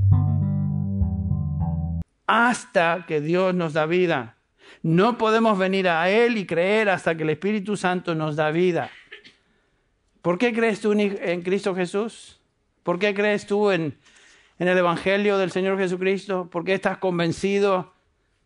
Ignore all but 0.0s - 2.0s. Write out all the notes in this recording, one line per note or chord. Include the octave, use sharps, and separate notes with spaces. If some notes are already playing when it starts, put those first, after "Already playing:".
Already playing: G2
D3 B3
A3
G2 G3
G2
E2
D3
E2